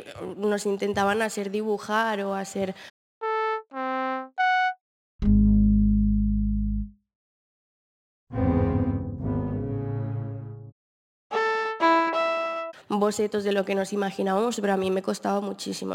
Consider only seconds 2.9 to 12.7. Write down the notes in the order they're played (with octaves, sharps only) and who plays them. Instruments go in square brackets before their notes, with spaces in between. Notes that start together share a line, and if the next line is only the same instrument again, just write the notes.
[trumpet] A4
C4
F#5
[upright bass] G#1 G#3
[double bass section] G#1 E2 G2 C#3 B3 C4
G#1 D#2 B3
A2 C#3
[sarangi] A4
E4
E5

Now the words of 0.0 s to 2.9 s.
nos intentaban hacer dibujar o hacer